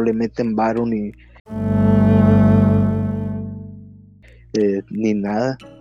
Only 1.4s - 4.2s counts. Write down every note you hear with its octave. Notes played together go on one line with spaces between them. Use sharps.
G1 A3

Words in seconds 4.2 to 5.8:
eh, ni nada.